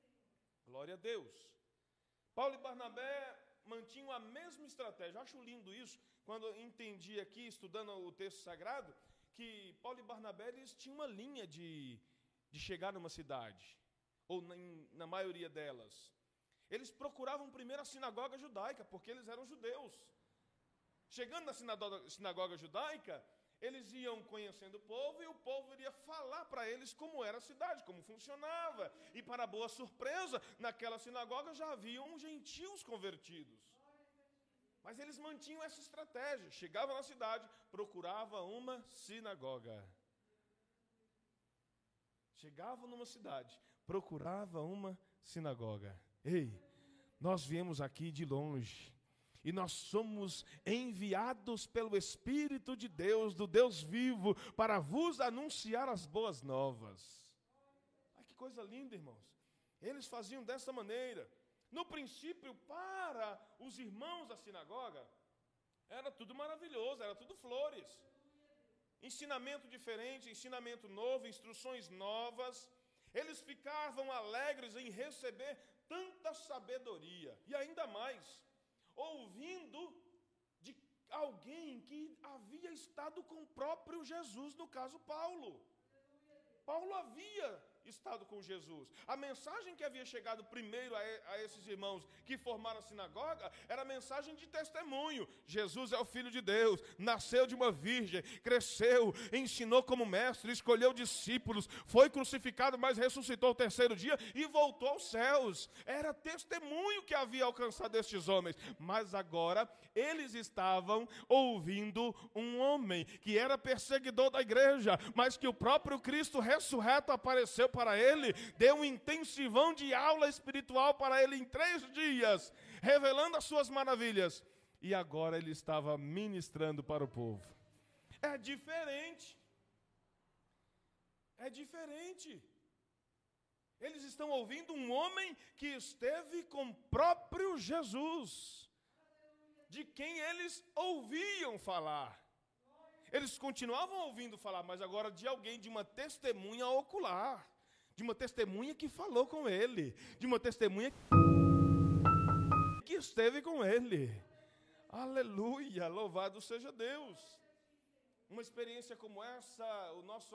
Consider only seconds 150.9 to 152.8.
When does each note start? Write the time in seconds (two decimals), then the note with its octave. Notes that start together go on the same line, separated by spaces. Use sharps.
151.11 G#1 F#2 C#3 E3 D#6
152.05 E6
152.28 E6
152.51 D#6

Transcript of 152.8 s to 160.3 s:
que esteve com ele. Aleluia, louvado seja Deus. Uma experiência como essa, o nosso